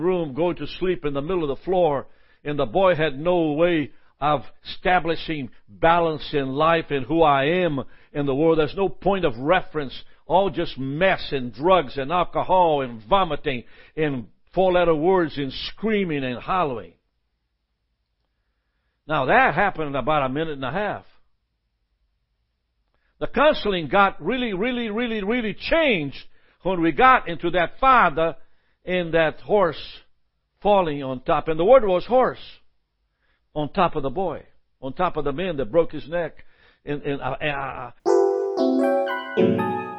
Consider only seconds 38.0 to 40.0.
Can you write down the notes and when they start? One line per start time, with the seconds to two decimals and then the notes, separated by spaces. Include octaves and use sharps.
38.06 F4 G4 A4 B4
38.57 C4 E4 F#4
38.79 C#5 E5 G5
39.07 B5 C6 F#6 G6
39.37 G#2 B2 F3 F#3 A3
39.58 G#5 A5 D#6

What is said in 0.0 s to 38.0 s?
room, going to sleep in the middle of the floor, and the boy had no way of establishing balance in life and who I am in the world. There's no point of reference all just mess and drugs and alcohol and vomiting and four letter words and screaming and hollering. Now that happened in about a minute and a half. The counseling got really, really, really, really changed when we got into that father and that horse falling on top. And the word was horse on top of the boy, on top of the man that broke his neck. In, in, uh, uh,